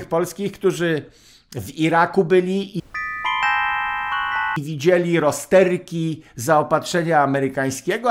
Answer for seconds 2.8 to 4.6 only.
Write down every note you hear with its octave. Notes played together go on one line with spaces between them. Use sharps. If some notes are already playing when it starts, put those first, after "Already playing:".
D#6 A6 B6 D7
A5 B5 C6 C7 D7 G7
G#5 A5 E6 G6 A#6 E7
C#6 F#6 F#7
A5 B5 F#6 B6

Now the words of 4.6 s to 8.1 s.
i widzieli rozterki zaopatrzenia amerykańskiego,